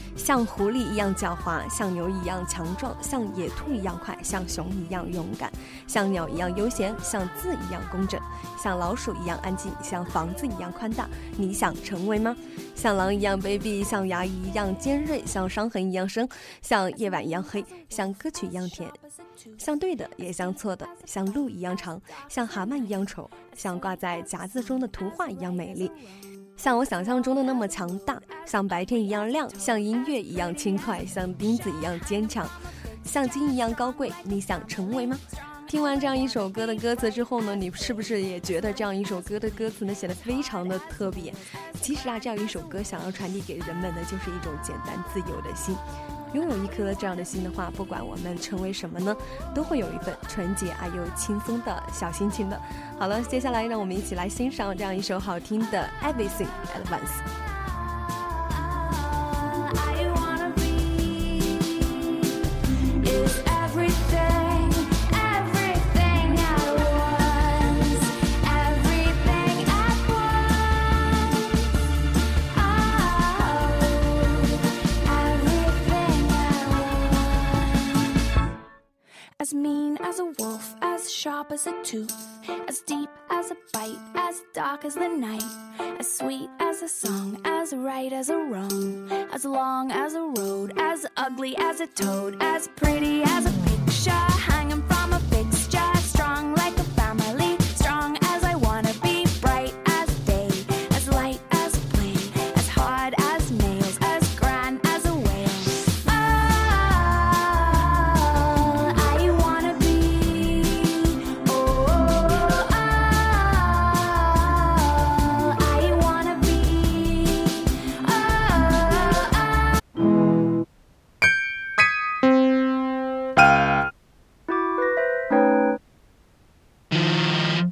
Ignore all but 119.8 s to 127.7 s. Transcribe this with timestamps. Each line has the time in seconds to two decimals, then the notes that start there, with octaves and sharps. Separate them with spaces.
119.97 B2 E3 G#3 E4
121.22 G6 C#7 D7
121.78 D#6 G#6 B6 C#7 D#7
122.23 C4
123.37 C#2 F5 G5 F6 D#7
124.49 E4 F#4 D6
124.78 B4 A#6
124.97 C5 E5
125.30 A3 C#4 D#4 B4 C#5 G5
126.92 D#3 F3